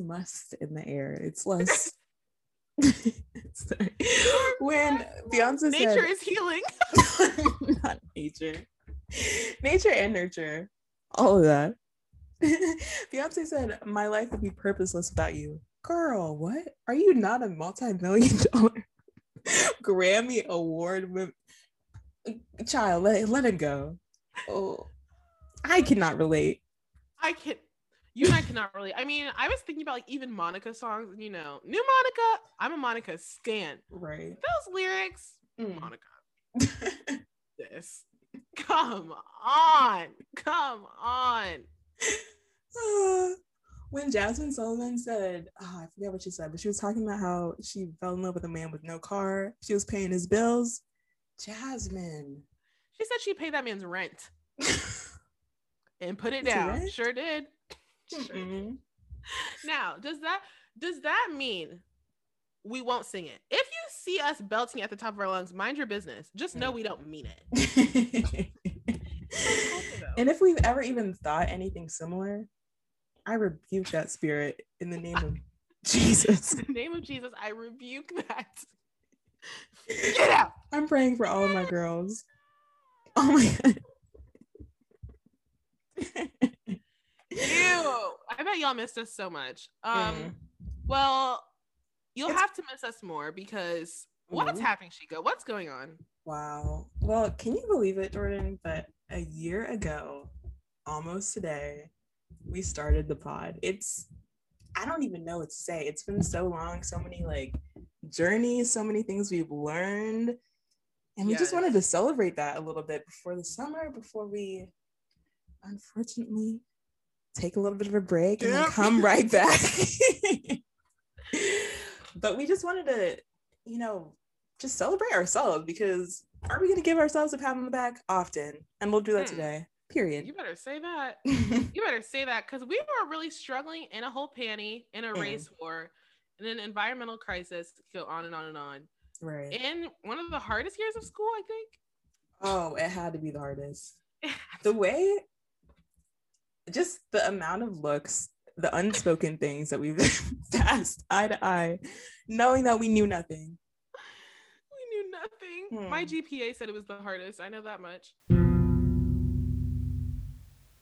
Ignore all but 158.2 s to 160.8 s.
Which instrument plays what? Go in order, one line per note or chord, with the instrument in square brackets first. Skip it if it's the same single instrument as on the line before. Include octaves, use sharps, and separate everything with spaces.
[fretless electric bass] F#1 C2 B2 F3